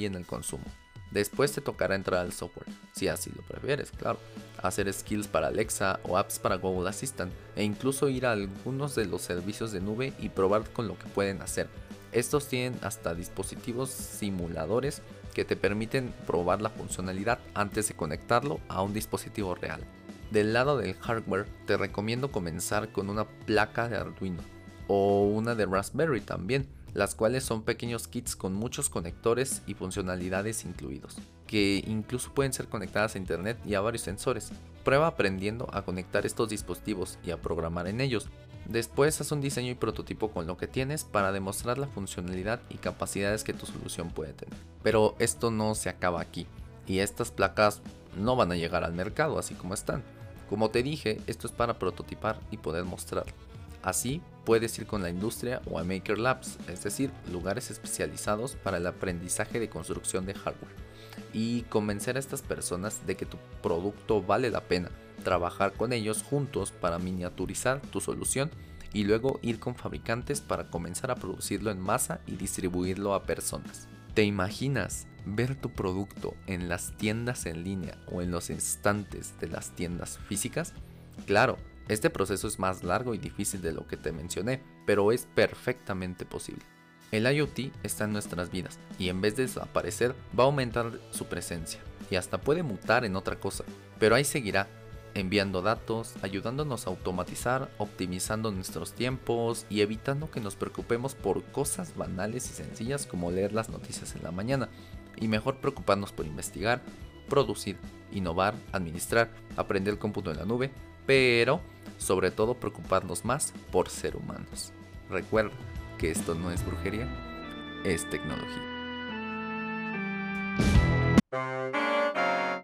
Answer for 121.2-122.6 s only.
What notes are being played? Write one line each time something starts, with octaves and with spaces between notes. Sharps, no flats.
C3
G#3 A#3 C#4 D4
C#3 F#3 A#3 C4 D#4 F5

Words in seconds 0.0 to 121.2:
en el consumo. Después te tocará entrar al software, si así lo prefieres, claro. Hacer skills para Alexa o apps para Google Assistant e incluso ir a algunos de los servicios de nube y probar con lo que pueden hacer. Estos tienen hasta dispositivos simuladores que te permiten probar la funcionalidad antes de conectarlo a un dispositivo real. Del lado del hardware, te recomiendo comenzar con una placa de Arduino o una de Raspberry también, las cuales son pequeños kits con muchos conectores y funcionalidades incluidos, que incluso pueden ser conectadas a internet y a varios sensores. Prueba aprendiendo a conectar estos dispositivos y a programar en ellos. Después haz un diseño y prototipo con lo que tienes para demostrar la funcionalidad y capacidades que tu solución puede tener. Pero esto no se acaba aquí, y estas placas no van a llegar al mercado así como están. Como te dije, esto es para prototipar y poder mostrar. Así puedes ir con la industria o a Maker Labs, es decir, lugares especializados para el aprendizaje de construcción de hardware, y convencer a estas personas de que tu producto vale la pena, trabajar con ellos juntos para miniaturizar tu solución y luego ir con fabricantes para comenzar a producirlo en masa y distribuirlo a personas. ¿Te imaginas ver tu producto en las tiendas en línea o en los estantes de las tiendas físicas? Claro, este proceso es más largo y difícil de lo que te mencioné, pero es perfectamente posible. El IoT está en nuestras vidas y en vez de desaparecer va a aumentar su presencia y hasta puede mutar en otra cosa, pero ahí seguirá enviando datos, ayudándonos a automatizar, optimizando nuestros tiempos y evitando que nos preocupemos por cosas banales y sencillas como leer las noticias en la mañana, y mejor preocuparnos por investigar, producir, innovar, administrar, aprender cómputo en la nube, pero sobre todo preocuparnos más por ser humanos. Recuerda que esto no es brujería, es tecnología.